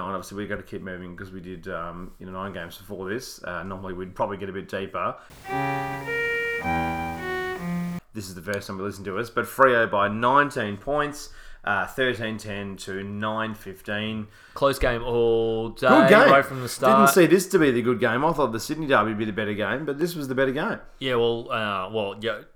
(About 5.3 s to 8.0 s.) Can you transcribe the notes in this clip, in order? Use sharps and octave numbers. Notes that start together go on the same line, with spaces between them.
C#3 G4
A#4
E2 G5
F#4
F3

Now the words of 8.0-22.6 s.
This is the first time we listen to us. But Freo by 19 points, uh, 13 10 to 9 15. Close game all day, Good game. right from the start. Didn't see this to be the good game. I thought the Sydney Derby would be the better game, but this was the better game. Yeah, well, uh, well, yeah,